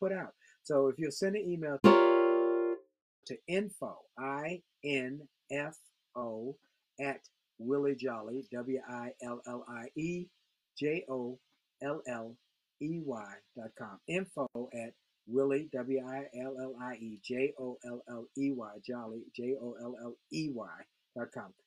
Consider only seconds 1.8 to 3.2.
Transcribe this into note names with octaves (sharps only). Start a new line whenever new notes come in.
F4 G4 A#4 C#5 D5 E5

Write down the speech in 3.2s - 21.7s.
to info i n f o at Willie Jolley w i l l i e j o l l e y dot com info at Willie w i l l i e j o l l e y Jolley j o l l e y dot com